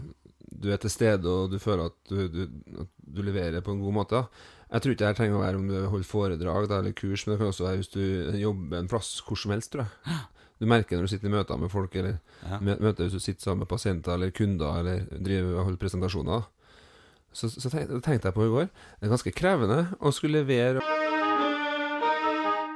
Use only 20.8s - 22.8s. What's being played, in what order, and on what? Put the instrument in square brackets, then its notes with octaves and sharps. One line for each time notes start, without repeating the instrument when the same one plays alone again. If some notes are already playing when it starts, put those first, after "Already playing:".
Already playing: [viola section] D#4
[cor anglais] A#4
A4
G#4
[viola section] D4
[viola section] D#4 [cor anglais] A#4
[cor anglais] A4
G#4